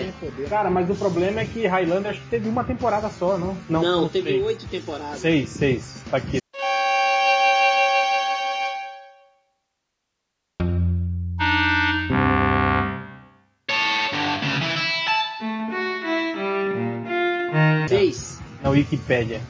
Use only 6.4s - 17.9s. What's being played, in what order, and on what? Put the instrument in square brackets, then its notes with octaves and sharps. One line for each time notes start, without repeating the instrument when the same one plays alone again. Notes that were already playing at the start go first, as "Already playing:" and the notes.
[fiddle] C#5 G5
[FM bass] F2
[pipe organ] D4 D#4
[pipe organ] D2 [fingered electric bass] G2 C3
[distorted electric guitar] A4 C#5
G2 D3
D2 C#3
E3 E4
E4
A5
[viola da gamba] A3
F#4
E4
G3
A#2
F4
D#3